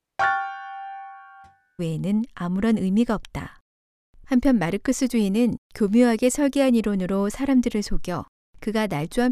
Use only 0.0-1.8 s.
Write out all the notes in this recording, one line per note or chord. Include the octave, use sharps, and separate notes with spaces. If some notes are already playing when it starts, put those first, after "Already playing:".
G5 C#6 F6 F#6 A6